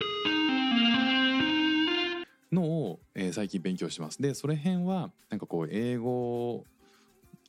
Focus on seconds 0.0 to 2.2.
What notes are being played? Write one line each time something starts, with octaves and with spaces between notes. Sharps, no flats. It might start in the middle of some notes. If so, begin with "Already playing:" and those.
G#4
D#4
C4
A#3
C4
D#4
F4